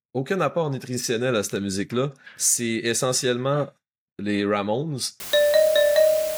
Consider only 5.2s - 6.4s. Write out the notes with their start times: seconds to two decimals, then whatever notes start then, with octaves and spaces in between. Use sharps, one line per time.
5.33 D5
5.54 D#5
5.76 D5
5.96 D#5